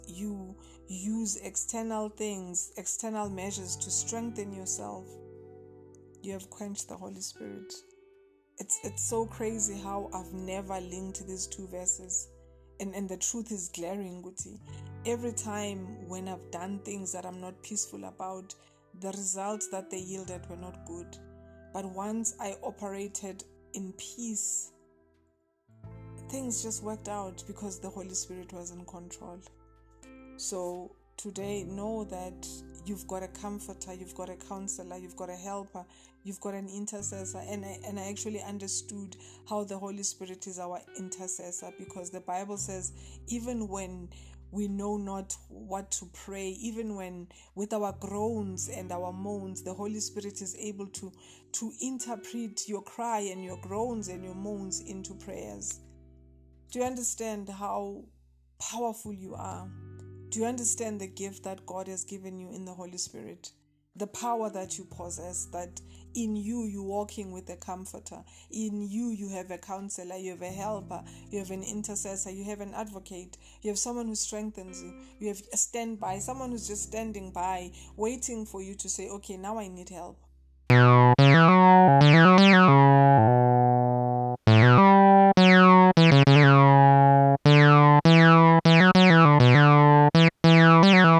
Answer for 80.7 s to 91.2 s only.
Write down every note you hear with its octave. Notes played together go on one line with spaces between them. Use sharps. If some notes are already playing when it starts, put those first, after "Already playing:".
Already playing: B2
C#3
E3
F#3
C#3
D3
E3
F#3
G3
F#3
C#3
A2
B2
A2
B2
G3
F#3
E3
C#3
C#3
D3
C#3
D3
E3
E3
F#3
F#3
E3
D3
B2
D3
E3
E3
G3
F#3
E3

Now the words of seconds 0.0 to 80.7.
you use external things, external measures to strengthen yourself, you have quenched the Holy Spirit. It's, it's so crazy how I've never linked these two verses and, and the truth is glaring Guti. Every time when I've done things that I'm not peaceful about, the results that they yielded were not good. But once I operated in peace, things just worked out because the Holy Spirit was in control. So today, know that you've got a comforter, you've got a counselor, you've got a helper, you've got an intercessor. And I, and I actually understood how the Holy Spirit is our intercessor because the Bible says, even when we know not what to pray, even when with our groans and our moans, the Holy Spirit is able to, to interpret your cry and your groans and your moans into prayers. Do you understand how powerful you are? Do you understand the gift that God has given you in the Holy Spirit? The power that you possess, that in you you're walking with a comforter. In you you have a counselor, you have a helper, you have an intercessor, you have an advocate, you have someone who strengthens you, you have a standby, someone who's just standing by, waiting for you to say, okay, now I need help